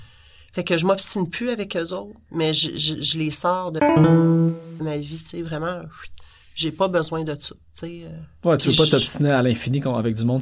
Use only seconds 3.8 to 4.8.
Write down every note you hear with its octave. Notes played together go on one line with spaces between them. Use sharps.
D4
E4
D#3
E3